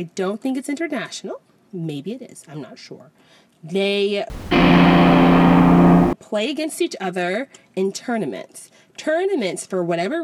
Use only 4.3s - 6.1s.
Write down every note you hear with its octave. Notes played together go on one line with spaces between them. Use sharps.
F3 B3 C4 D4 F4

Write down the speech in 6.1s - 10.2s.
play against each other in tournaments. Tournaments, for whatever